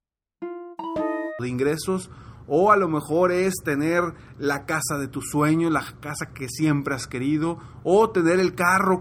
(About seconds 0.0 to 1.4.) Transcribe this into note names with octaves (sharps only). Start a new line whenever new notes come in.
F4
E4 A#5 B5
D#4 A4 D#5